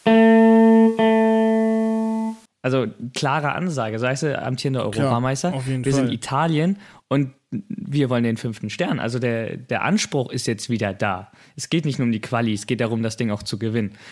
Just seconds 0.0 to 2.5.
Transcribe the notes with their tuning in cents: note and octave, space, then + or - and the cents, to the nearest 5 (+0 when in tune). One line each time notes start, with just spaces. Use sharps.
A3 +35
A3 +15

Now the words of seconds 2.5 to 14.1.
Also klare Ansage, sei es amtierender Europameister. Klar, wir Fall. sind Italien und wir wollen den fünften Stern. Also der, der Anspruch ist jetzt wieder da. Es geht nicht nur um die Quali, es geht darum, das Ding auch zu gewinnen.